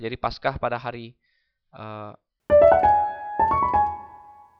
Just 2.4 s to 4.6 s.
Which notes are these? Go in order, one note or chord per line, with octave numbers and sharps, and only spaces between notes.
D5
E5
F#5
G#5
A5
C#6
B5
G#5